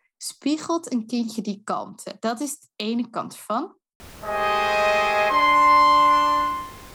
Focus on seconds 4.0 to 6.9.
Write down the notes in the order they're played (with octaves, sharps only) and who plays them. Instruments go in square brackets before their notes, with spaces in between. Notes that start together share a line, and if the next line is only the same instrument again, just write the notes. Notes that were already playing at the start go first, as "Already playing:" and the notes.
[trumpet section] G#3 A3 G4 C5 D#5 G#5
D4 C6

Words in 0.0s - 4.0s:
spiegelt een kindje die kalmte. Dat is de ene kant ervan.